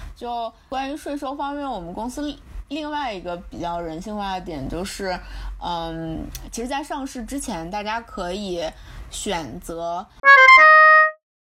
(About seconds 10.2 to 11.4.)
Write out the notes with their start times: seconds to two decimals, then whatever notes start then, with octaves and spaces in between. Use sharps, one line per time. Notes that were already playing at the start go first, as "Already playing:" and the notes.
10.26 C#5
10.37 C5
10.48 C6
10.59 D#5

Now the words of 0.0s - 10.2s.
就关于税收方面，我们公司。另外一个比较人性化的点就是，嗯，其实，在上市之前，大家可以选择，